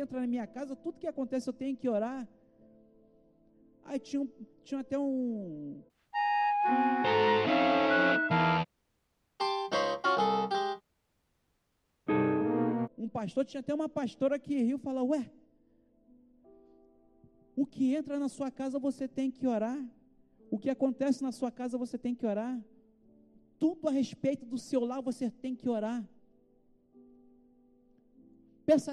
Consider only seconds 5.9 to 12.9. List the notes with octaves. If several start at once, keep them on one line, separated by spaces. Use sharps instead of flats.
G#5 A#5
B3 C4 F#4
G#2 A4 C5 A#5
C4 C#4 D#4 A4 E5 F5
F#6
E2 E4 A#4 F5 A5
G4 A5 C6 D6
C#2 D#4 C5 C#5 B5 C6
C#4 F4 F#4
C2 G#4 A4
G#3 G4
G2 C3 D#4 G#4 A4
B2 A#3